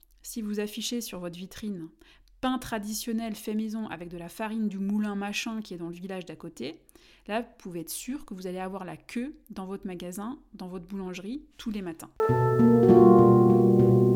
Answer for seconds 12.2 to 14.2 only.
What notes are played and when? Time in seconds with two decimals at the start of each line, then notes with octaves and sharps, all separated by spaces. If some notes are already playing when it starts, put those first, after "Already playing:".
Already playing: A4
12.29 B2
12.59 A#3
12.83 F#4
12.89 G3 F4
13.19 B2
13.50 G3
13.79 B2